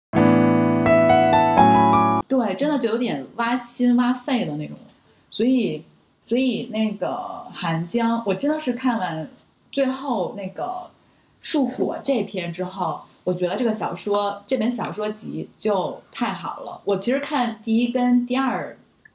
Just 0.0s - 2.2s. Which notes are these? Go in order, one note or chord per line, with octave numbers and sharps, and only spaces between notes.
A2 E3 B3 D4
E5
F#5
A5
A2 F#3 C#4 G#5
B5
D6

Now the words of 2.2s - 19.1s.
对，真的就有点挖心挖肺的那种。所以，所以那个韩江，我真的是看完最后那个树火这篇之后，我觉得这个小说这本小说集就太好了。我其实看第一跟第二